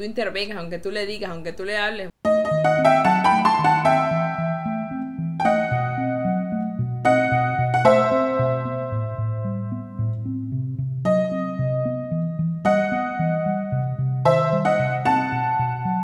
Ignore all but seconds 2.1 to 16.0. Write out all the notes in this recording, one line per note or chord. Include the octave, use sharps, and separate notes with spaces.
A3 D#5
D#5
D#3
D#5 F#5
C4
E5 G5
F#3 F#5 A5
G5 B5
A3
A5 C6
D#3
F#5 A5
C4 E5 G5
E3
E3
A3
C4
E3
G5
A3 D#5 F#5
B2
C4
F#3
A3
B2
C4 D#5 F#5
B2
B2
F#5
A3 C5 E5
C4
B2
B3
A2
A2
G3
B3
A2
C4
C3
C3
F#3 D#5
C4
C3
B3
E3
E3
G3 D#5 F#5
B3
E3
G3
C3
C3
D#3 C5 E5
G3
D#5 F#5
C3
C4 F#5 A5
B2
B2
F#3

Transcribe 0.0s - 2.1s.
intervengas, aunque tú le digas, aunque tú le hables,